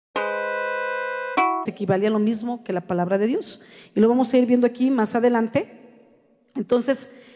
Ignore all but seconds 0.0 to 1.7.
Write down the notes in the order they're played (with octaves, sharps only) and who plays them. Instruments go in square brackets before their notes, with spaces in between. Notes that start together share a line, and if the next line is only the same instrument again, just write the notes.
[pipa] G#3 [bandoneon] B4 C5
[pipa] E4 F#4